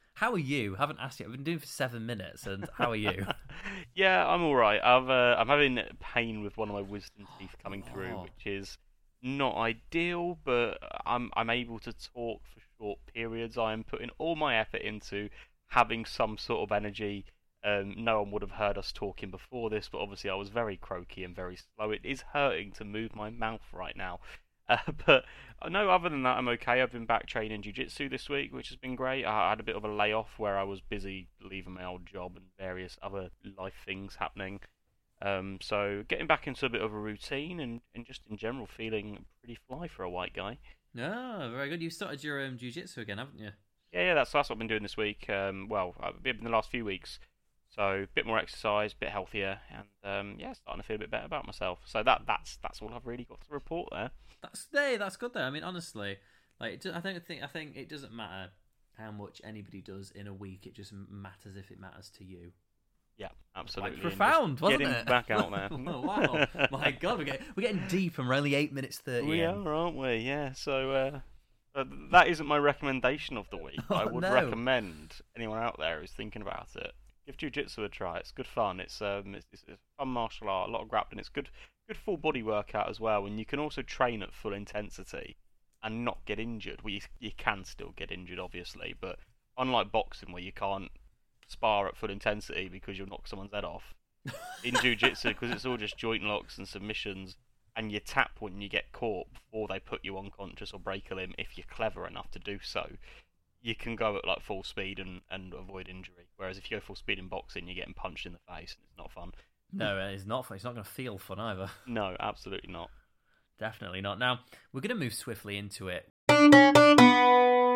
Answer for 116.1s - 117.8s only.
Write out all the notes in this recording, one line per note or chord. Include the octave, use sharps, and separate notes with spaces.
D4
C#4
D4
B3